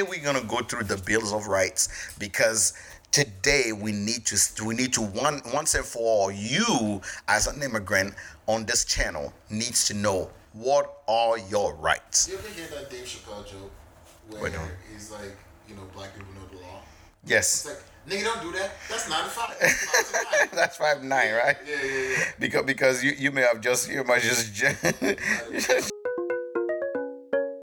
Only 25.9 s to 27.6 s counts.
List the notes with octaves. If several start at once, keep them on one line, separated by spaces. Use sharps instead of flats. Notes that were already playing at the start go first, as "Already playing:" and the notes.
Already playing: G#4
B4
F4
B4
F4 A#4
D#5
C#5
C#4 B4
C#4 A#4 C#5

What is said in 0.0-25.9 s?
we're gonna go through the bills of rights because today we need to we need to one once and for all you as an immigrant on this channel needs to know what are your rights? You ever hear that dave chappelle joke where Wait, he's like you know black people know the law? Yes. It's like nigga don't do that. That's nine to five. That's five to nine, that's five nine right? Yeah yeah yeah. Because because you, you may have just you might just just